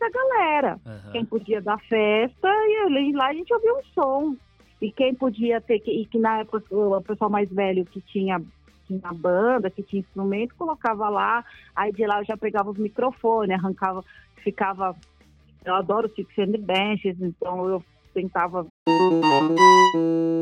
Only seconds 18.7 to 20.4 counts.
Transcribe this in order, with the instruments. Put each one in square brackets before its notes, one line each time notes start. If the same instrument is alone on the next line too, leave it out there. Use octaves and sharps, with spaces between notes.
[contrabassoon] E3 [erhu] A#5
[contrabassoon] F#3
E3
[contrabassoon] D#3 [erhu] A#5
[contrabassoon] C#3
D#3
E3
[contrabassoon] F#3 [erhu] B5
[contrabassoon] E3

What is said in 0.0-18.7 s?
da galera. Uhum. Quem podia dar festa, e lá a gente ouvia um som. E quem podia ter, e que na época o pessoal mais velho que tinha tinha banda, que tinha instrumento, colocava lá, aí de lá eu já pegava os microfones, arrancava, ficava eu adoro Six and Benches, então eu tentava